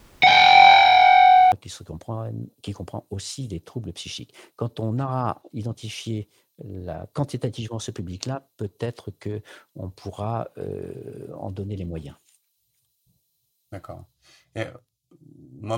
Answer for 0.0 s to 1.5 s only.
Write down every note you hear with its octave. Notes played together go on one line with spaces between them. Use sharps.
F#5 G5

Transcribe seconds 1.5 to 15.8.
et qui, comprend, qui comprend aussi les troubles psychiques. Quand on a identifié la, quantitativement ce public-là, peut-être que on pourra euh, en donner les moyens. D'accord. Moi,